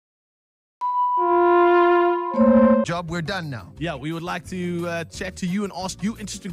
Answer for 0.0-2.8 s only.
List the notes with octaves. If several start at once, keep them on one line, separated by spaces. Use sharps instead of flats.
B5
F4
A3 A#3 C5 C#5